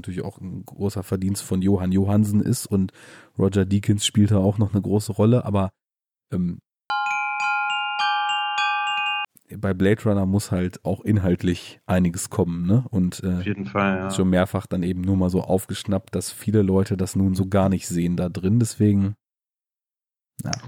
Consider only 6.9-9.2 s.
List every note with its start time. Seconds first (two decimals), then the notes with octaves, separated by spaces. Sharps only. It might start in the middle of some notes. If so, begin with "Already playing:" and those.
Already playing: G#5 C6 F6
7.06 D#7
7.11 D7
7.40 G#5 C6 F6 D#7
7.70 F7
7.99 G#5 D6 G6 G7
8.29 F7
8.58 G#5 D6 G6 D#7
8.87 F7
8.97 D#7
9.06 F7